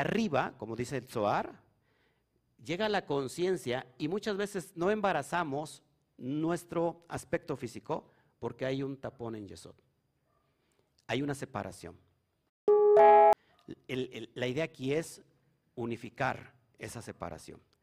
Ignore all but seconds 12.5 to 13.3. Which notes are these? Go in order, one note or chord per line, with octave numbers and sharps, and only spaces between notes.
G#4
E5 G#5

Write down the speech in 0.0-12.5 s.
arriba, como dice el Zohar, llega a la conciencia y muchas veces no embarazamos nuestro aspecto físico porque hay un tapón en Yesod. Hay una separación.